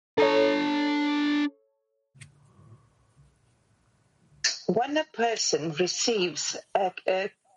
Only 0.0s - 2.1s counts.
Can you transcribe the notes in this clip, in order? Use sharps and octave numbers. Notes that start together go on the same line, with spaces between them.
D4 A4 C#5 A#5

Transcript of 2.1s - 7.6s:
When a person receives a,